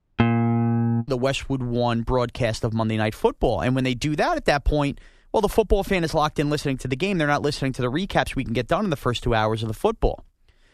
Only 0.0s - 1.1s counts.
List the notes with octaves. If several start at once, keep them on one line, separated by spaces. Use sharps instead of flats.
A#2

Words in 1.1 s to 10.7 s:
the Westwood One broadcast of Monday Night Football. And when they do that at that point, well, the football fan is locked in listening to the game. They're not listening to the recaps we can get done in the first two hours of the football.